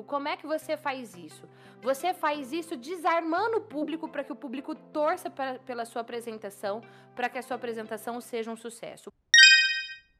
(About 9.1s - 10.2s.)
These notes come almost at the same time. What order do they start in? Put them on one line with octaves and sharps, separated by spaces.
A#6 G6 D#7